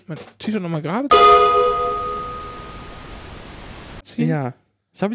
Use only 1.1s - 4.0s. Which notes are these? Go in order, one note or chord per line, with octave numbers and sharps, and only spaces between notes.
G#4 B4 F5 D#6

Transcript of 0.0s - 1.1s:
mein T-Shirt nochmal gerade